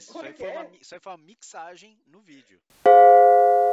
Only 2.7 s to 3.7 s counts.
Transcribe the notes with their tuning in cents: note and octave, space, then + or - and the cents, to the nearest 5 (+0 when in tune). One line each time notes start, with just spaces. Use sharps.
G#4 +0 C5 -5 F5 +15